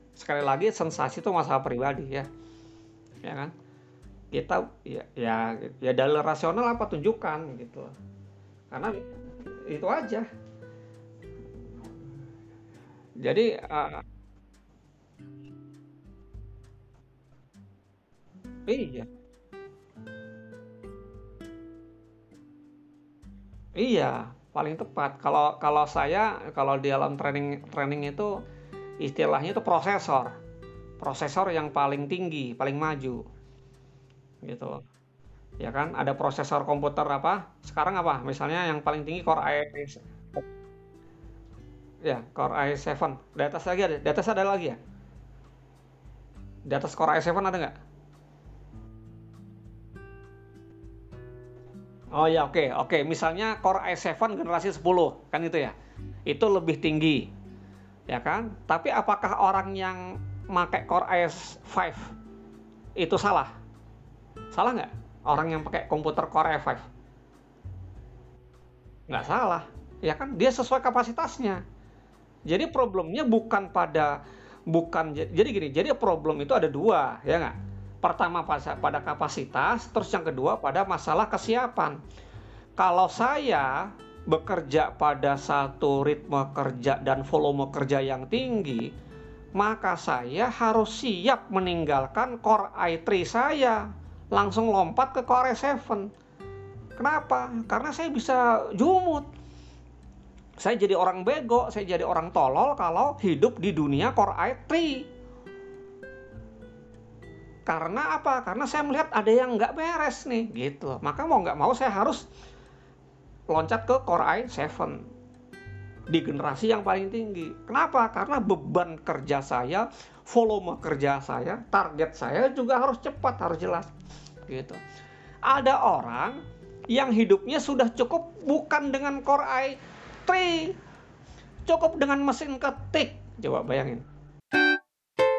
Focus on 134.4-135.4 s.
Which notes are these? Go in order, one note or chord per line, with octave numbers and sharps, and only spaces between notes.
D4 F#4 G5
A4 C5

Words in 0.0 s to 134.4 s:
Sekali lagi sensasi itu masalah pribadi ya. Ya kan? Kita ya ya ya dalil rasional apa tunjukkan gitu. Karena itu aja. Jadi uh, iya. Iya, paling tepat. Kalau kalau saya kalau di dalam training training itu istilahnya itu prosesor. Prosesor yang paling tinggi, paling maju. Gitu. Ya kan? Ada prosesor komputer apa? Sekarang apa? Misalnya yang paling tinggi Core i Ya, Core i7. Di atas lagi ada. Di atas ada lagi ya? Di atas Core i7 ada nggak? Oh ya oke okay, oke. Okay. misalnya Core i7 generasi 10 kan itu ya. itu lebih tinggi ya kan? Tapi apakah orang yang pakai Core i5 itu salah? Salah nggak? Orang yang pakai komputer Core i5 nggak salah ya kan? Dia sesuai kapasitasnya. Jadi problemnya bukan pada bukan jadi gini jadi problem itu ada dua ya nggak pertama pada kapasitas terus yang kedua pada masalah kesiapan kalau saya bekerja pada satu ritme kerja dan volume kerja yang tinggi, maka saya harus siap meninggalkan Core i3 saya, langsung lompat ke Core i7. Kenapa? Karena saya bisa jumut. Saya jadi orang bego, saya jadi orang tolol kalau hidup di dunia Core i3. Karena apa? Karena saya melihat ada yang nggak beres nih, gitu. Maka mau nggak mau saya harus loncat ke Core i7 di generasi yang paling tinggi. Kenapa? Karena beban kerja saya, volume kerja saya, target saya juga harus cepat, harus jelas. Gitu. Ada orang yang hidupnya sudah cukup bukan dengan Core i3, cukup dengan mesin ketik. Coba bayangin.